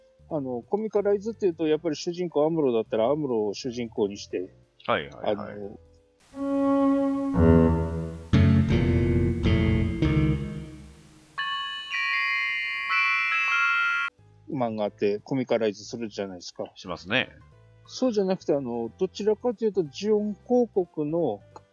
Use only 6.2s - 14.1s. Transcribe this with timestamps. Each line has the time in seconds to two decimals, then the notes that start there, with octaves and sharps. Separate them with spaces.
6.37 C#4
7.35 E2
8.33 F#2 C#3 A3
8.68 F1 E2 A#2
9.43 F1 A#1 A2
10.02 C#2 D#3
11.38 C#6 G#6 A6 F#7
11.91 A#6 B6 D7 D#7 F7
12.13 C7
12.90 C#6 E6 F#6 B6 D7 E7
13.31 E6 G#6 C7 D7 E7
13.48 C#6 F6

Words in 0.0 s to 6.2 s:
あの、コミカライズっていうと、やっぱり主人公アムロだったらアムロを主人公にして、はいはいあはい。の、